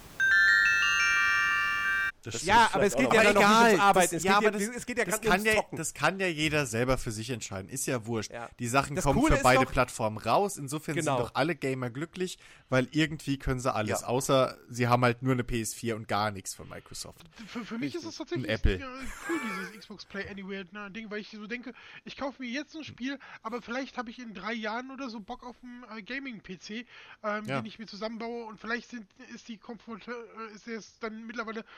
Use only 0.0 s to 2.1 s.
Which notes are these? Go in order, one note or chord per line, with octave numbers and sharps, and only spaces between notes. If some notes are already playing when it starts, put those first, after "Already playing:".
G6
F6 A6
F6 A#6
F6 E7
D6 F7
F6 D7
D6
D6
D6
D6
G6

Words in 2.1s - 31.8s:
Das Ja, aber es geht ja dann egal, ums Arbeiten. das, Es ja, geht aber ja, das, es geht ja das, gerade kann ja, das kann ja jeder selber für sich entscheiden. Ist ja wurscht. Ja. Die Sachen Das kommen Coole für beide doch- Plattformen raus. Insofern Genau. sind doch alle Gamer glücklich, weil irgendwie können sie alles. Ja. Außer sie haben halt nur eine PS4 und gar nichts von Microsoft. Für, für mich ist das tatsächlich Apple. äh, cool, dieses Xbox Play Anywhere ne, Ding, weil ich so denke, ich kaufe mir jetzt ein Spiel, aber vielleicht habe ich in drei Jahren oder so Bock auf einen äh, Gaming-PC, ähm, Ja. den ich mir zusammenbaue und vielleicht sind, ist die Komfort äh, ist es dann mittlerweile